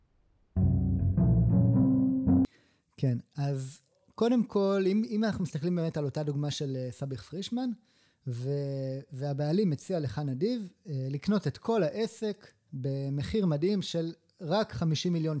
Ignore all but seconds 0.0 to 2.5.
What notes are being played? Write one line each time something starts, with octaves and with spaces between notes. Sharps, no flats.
C2 F#2
F#1
B1 A#2 E3 F3
F#1 A#2 F#3 C#4
C#3 F#3 G3 C4
F#2 F#3 A#3 C4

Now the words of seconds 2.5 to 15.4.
כן, אז קודם כל, אם, אם אנחנו מסתכלים באמת על אותה דוגמה של אה, סביח פרישמן, ו, והבעלים מציע לך נדיב אה, לקנות את כל העסק במחיר מדהים של רק 50 מיליון